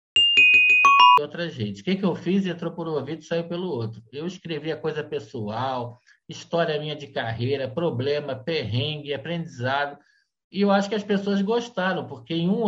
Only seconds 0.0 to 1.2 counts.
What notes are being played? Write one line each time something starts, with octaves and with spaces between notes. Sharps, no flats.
F7
D#7
D#7
D#7
C#6
B5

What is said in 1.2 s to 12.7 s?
outra gente. O que, que eu fiz? Entrou por um ouvido e saiu pelo outro. Eu escrevi a coisa pessoal, história minha de carreira, problema, perrengue, aprendizado. E eu acho que as pessoas gostaram, porque em um